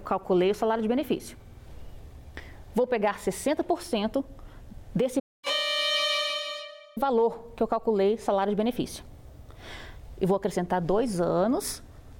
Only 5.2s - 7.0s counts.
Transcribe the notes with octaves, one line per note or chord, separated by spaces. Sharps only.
D5 D#5